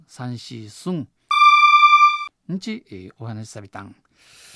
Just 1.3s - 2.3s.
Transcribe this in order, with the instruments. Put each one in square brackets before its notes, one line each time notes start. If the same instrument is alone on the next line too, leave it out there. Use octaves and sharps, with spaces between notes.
[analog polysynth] D6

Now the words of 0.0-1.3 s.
三四寸